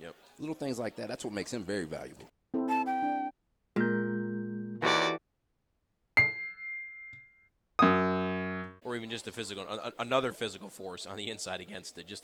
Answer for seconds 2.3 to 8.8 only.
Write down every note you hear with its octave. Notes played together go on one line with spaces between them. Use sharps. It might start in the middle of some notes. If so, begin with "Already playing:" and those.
C4 E4 A4
A5
G5
D4
A#2 G#3 A#4 G6
D#2 E3 F#4 G4 A4 D5
C7
F#2 D#6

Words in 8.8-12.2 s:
Or even just a physical, a, another physical force on the inside against it, just